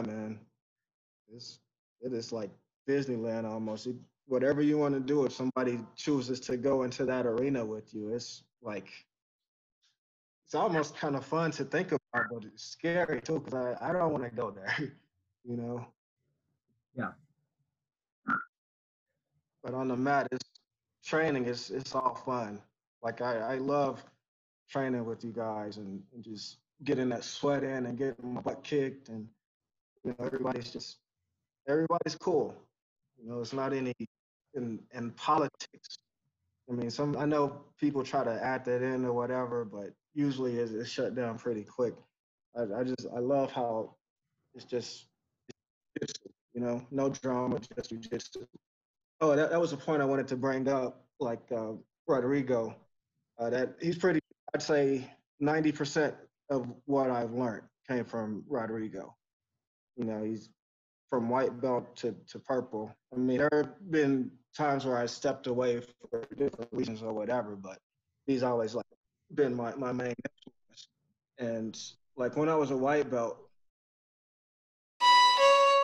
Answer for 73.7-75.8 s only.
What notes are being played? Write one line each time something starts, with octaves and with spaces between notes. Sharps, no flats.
B5
C#5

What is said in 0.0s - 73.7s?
man it's it is like Disneyland almost. It, whatever you want to do, if somebody chooses to go into that arena with you, it's like it's almost kind of fun to think about, but it's scary too because I, I don't want to go there, you know. Yeah. But on the mat, it's training. It's it's all fun. Like I I love training with you guys and, and just getting that sweat in and getting my butt kicked and you know everybody's just everybody's cool. You know, it's not any in in politics. I mean, some I know people try to add that in or whatever, but usually it's, it's shut down pretty quick. I, I just I love how it's just you know no drama, just jujitsu. Oh, that, that was a point I wanted to bring up. Like uh, Rodrigo, uh, that he's pretty. I'd say ninety percent of what I've learned came from Rodrigo. You know, he's from white belt to, to purple. I mean, there have been times where I stepped away for different reasons or whatever, but he's always like been my, my main influence. And like when I was a white belt,